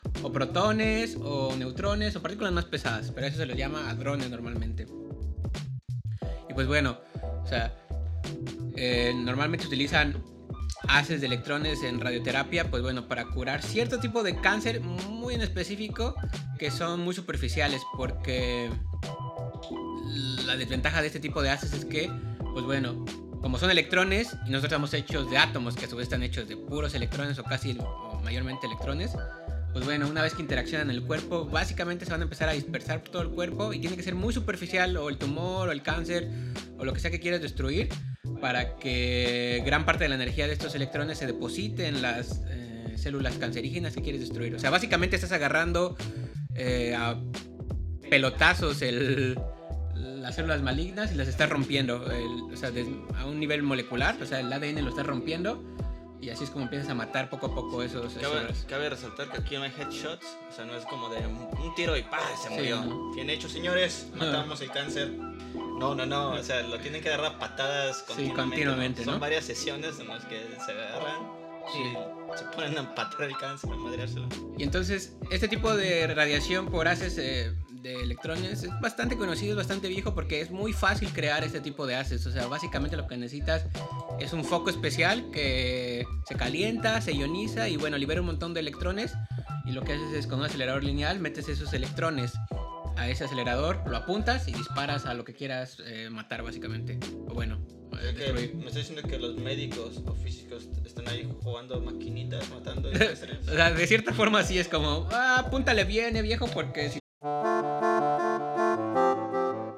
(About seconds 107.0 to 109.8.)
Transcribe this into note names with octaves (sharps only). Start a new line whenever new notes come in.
D3
A3 F4
D3
A3 F4
D3
A3 F4
D3
A3 F4
A2
F3 C4 G4
A2
F3 C4 G4
A2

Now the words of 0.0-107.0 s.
o protones o neutrones o partículas más pesadas, pero eso se los llama hadrones normalmente. Pues bueno, o sea, eh, normalmente utilizan haces de electrones en radioterapia, pues bueno, para curar cierto tipo de cáncer muy en específico que son muy superficiales porque la desventaja de este tipo de haces es que, pues bueno, como son electrones y nosotros estamos hechos de átomos que a su vez están hechos de puros electrones o casi mayormente electrones, pues bueno, una vez que interaccionan el cuerpo, básicamente se van a empezar a dispersar por todo el cuerpo y tiene que ser muy superficial o el tumor o el cáncer o lo que sea que quieras destruir para que gran parte de la energía de estos electrones se deposite en las eh, células cancerígenas que quieres destruir. O sea, básicamente estás agarrando eh, a pelotazos el, las células malignas y las estás rompiendo, o sea, a un nivel molecular, o sea, el ADN lo estás rompiendo y así es como empiezas a matar poco a poco esos... Cabe, esos- cabe resaltar que aquí no hay headshots, o sea, no es como de un, un tiro y ¡pah! se Sí, murió. no. Bien hecho, señores, matamos el cáncer. No, no, no, o sea, lo tienen que agarrar a patadas continuamente. continuamente, Son ¿no? varias sesiones en las que se agarran Sí. y se ponen a empatar el cáncer, a madreárselo. Y entonces, este tipo de radiación por haces eh, de electrones es bastante conocido, es bastante viejo porque es muy fácil crear este tipo de haces. O sea, básicamente lo que necesitas es un foco especial que se calienta, se ioniza y bueno, libera un montón de electrones. Y lo que haces es con un acelerador lineal, metes esos electrones a ese acelerador, lo apuntas y disparas a lo que quieras eh, matar básicamente. O bueno, Que me estoy diciendo que los médicos o físicos están ahí jugando maquinitas, matando. O sea, de cierta forma sí es como, ah, apúntale bien, eh, viejo, porque si